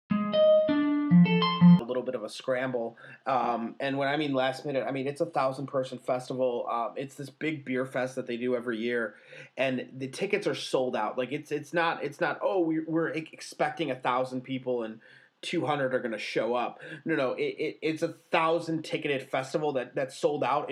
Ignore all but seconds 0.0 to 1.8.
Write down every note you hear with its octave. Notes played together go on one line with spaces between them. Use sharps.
G#3
D#5
D4
F3
A4
C6
F3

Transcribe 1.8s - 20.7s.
little bit of a scramble. Um, and when I mean last minute, I mean it's a thousand person festival. Um, it's this big beer fest that they do every year, and the tickets are sold out. Like it's it's not it's not oh we, we're expecting a thousand people and. 200 are going to show up. No, no, it, it, it's a thousand ticketed festival that, that sold out